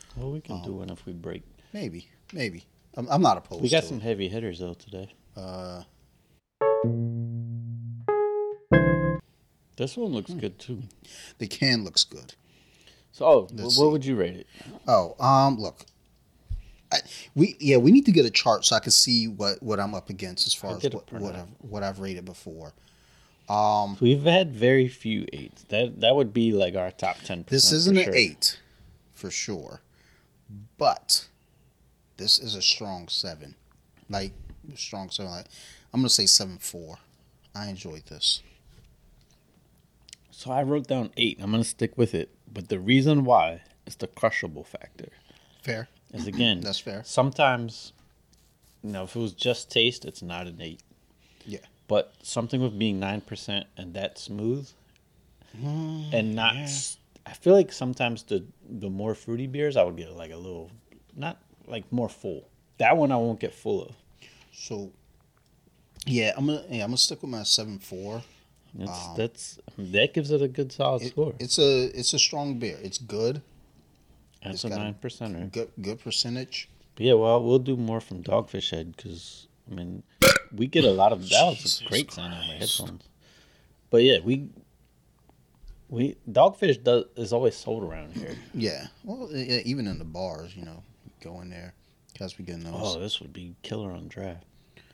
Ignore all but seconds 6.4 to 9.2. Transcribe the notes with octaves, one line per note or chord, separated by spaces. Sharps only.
A4 C#5
A#2
G#4
C2 D3 E3 C5 C6 G#6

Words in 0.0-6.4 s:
Well, we can Um, do one if we break. Maybe, maybe. I'm, I'm not opposed. We got to some it. heavy hitters though today. Uh,